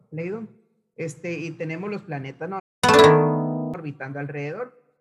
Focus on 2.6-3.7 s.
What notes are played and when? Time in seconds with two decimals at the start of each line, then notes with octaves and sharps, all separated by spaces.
2.83 B3
2.88 A3
2.94 D4
2.99 E4
3.04 D#3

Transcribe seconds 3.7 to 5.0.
orbitando alrededor.